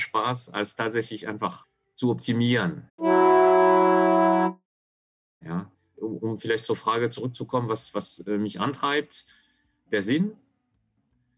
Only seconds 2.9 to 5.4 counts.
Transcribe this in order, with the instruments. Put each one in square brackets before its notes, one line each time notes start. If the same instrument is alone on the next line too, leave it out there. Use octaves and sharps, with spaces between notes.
[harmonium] F#3 E4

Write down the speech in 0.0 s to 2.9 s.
Spaß, als tatsächlich einfach zu optimieren.